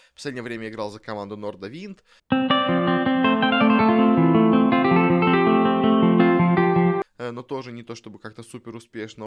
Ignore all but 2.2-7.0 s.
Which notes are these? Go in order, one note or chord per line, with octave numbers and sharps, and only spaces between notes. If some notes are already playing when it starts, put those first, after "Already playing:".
C4
C4 D5
F3
C4
C4
A3 C5
C4 G5
F5
A3 D5
C5
A3 A4
F4
C4
E3
A3
C4
C4 F4
G4
F3
A4
F3
C4 A4
G4
A3
C4
A3
F3
C4 F4
F3
F3 G4
F3